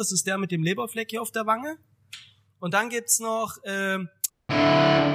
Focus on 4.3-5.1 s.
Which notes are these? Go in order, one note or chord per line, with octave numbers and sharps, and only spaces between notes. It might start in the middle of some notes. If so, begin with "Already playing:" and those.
D3 E4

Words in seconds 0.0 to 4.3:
Das ist der mit dem Leberfleck hier auf der Wange. Und dann gibt's noch ähm,